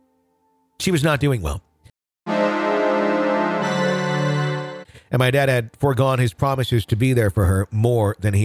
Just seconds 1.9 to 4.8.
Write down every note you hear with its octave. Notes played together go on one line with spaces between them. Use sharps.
F3 G#3 D4 D#4 C5 E5
D3 F#3 C5 F#6 A6 B6